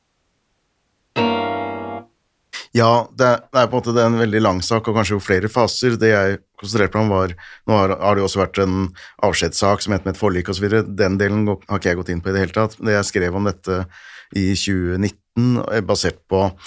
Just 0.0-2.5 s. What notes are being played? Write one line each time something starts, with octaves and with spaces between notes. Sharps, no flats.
E2 G2 A#3 C#4 F5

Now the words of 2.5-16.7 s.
Ja, det er, det er på en måte en veldig lang sak, og kanskje jo flere faser. Det jeg konsentrerte meg om, var Nå har, har det jo også vært en avskjedssak som het med et forlik osv. Den delen har ikke jeg gått inn på i det hele tatt. Det jeg skrev om dette i 2019, basert på